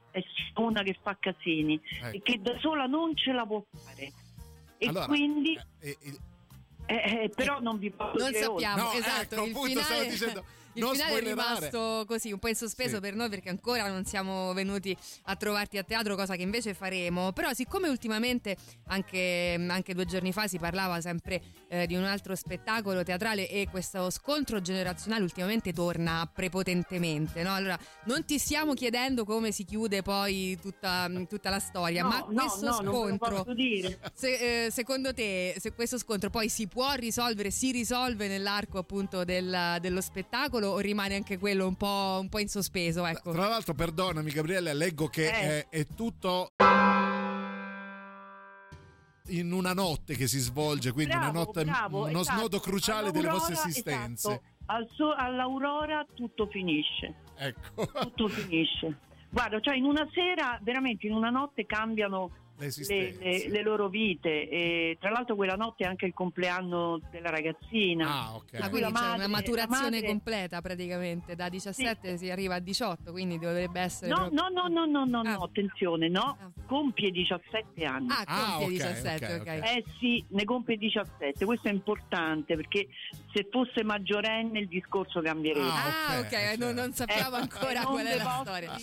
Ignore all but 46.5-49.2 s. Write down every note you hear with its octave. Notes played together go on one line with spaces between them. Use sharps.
G3 B4 C5 G#5 D6 E6